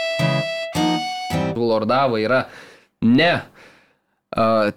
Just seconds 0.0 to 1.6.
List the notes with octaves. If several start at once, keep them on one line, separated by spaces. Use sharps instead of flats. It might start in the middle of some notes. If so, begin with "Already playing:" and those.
Already playing: E5
C#3 E3 G#3
F3 A#3 D#4 F#5
G#2 E3 G3 C4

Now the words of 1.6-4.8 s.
Hulordava yra ne e,